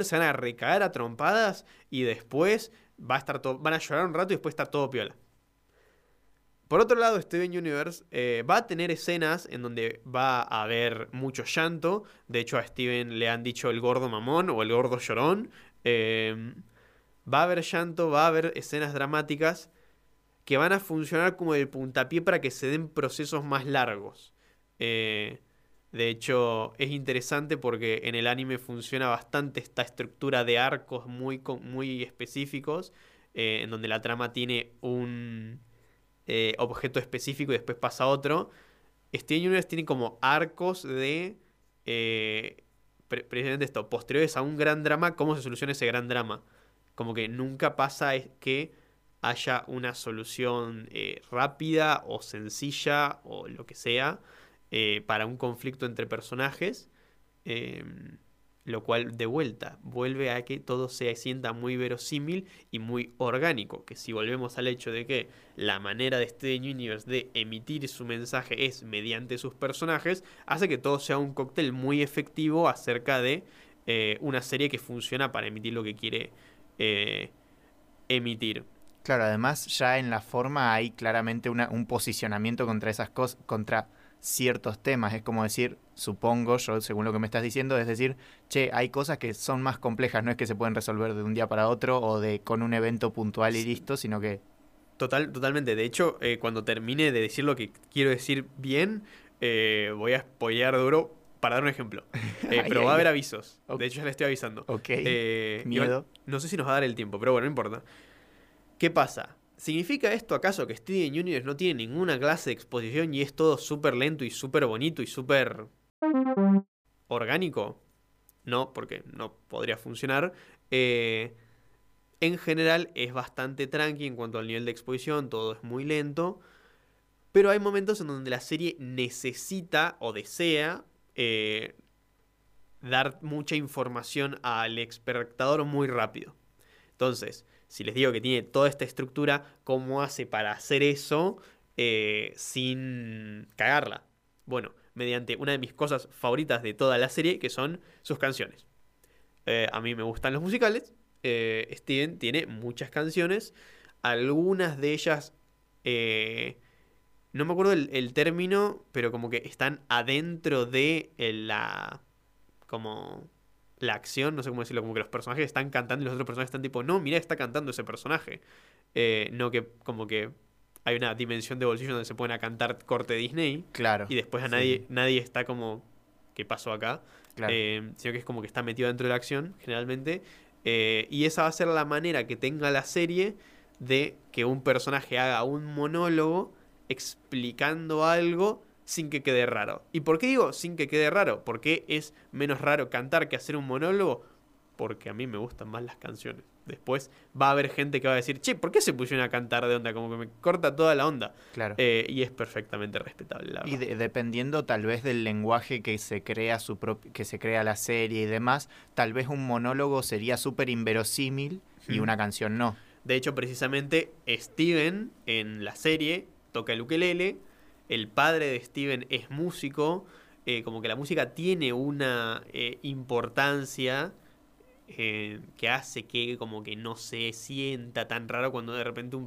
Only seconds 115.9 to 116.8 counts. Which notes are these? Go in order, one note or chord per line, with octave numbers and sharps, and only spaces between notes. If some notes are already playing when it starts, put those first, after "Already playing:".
D#4
C4
C4
G3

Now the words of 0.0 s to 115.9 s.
Se van a recaer a trompadas y después va a estar van a llorar un rato y después está todo piola. Por otro lado, Steven Universe eh, va a tener escenas en donde va a haber mucho llanto. De hecho, a Steven le han dicho el gordo mamón o el gordo llorón. Eh, va a haber llanto, va a haber escenas dramáticas que van a funcionar como el puntapié para que se den procesos más largos. Eh, de hecho, es interesante porque en el anime funciona bastante esta estructura de arcos muy, muy específicos, eh, en donde la trama tiene un eh, objeto específico y después pasa otro. Steven Universe tiene como arcos de eh, pre- precisamente esto, posteriores a un gran drama, cómo se soluciona ese gran drama. Como que nunca pasa es que haya una solución eh, rápida o sencilla o lo que sea eh, para un conflicto entre personajes. Lo cual de vuelta vuelve a que todo se sienta muy verosímil y muy orgánico. Que si volvemos al hecho de que la manera de Steven Universe de emitir su mensaje es mediante sus personajes, hace que todo sea un cóctel muy efectivo acerca de eh, una serie que funciona para emitir lo que quiere eh, emitir. Claro, además ya en la forma hay claramente un posicionamiento contra esas cosas, contra ciertos temas. Es como decir, supongo, yo según lo que me estás diciendo, es decir, che, hay cosas que son más complejas, no es que se pueden resolver de un día para otro o de con un evento puntual y listo, sino que Total, totalmente. De hecho, eh, cuando termine de decir lo que quiero decir bien, eh, voy a spoilear duro para dar un ejemplo. Eh, Ay, pero ay, va a haber avisos. De hecho, ya le estoy avisando. Ok. Miedo. igual, no sé si nos va a dar el tiempo, pero bueno, no importa. ¿Qué pasa? ¿Significa esto acaso que Steven Universe no tiene ninguna clase de exposición y es todo súper lento y súper bonito y súper